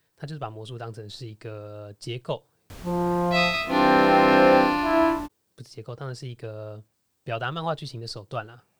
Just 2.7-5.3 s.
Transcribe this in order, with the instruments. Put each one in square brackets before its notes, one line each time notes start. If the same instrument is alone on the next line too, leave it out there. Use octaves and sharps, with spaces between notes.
[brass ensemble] F3
[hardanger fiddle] E5 D#6
[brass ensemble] E3 G3 C4 [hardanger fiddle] D4 F4
[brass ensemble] E4